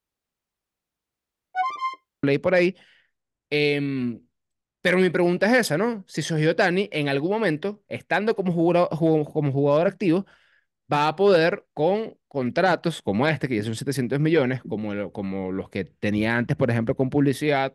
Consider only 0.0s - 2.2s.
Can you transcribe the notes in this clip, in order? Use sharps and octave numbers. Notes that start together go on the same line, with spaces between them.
F#5
C6
D6
C6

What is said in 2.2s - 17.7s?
leí por ahí. Em, pero mi pregunta es esa, ¿no? Si Shohei Ohtani en algún momento, estando como jugador, ju- como jugador activo, va a poder con contratos como este, que ya son 700 millones, como, lo- como los que tenía antes, por ejemplo, con publicidad,